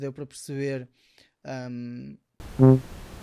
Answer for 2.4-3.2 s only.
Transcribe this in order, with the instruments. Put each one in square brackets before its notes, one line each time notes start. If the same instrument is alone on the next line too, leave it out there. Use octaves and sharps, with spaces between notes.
[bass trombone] C3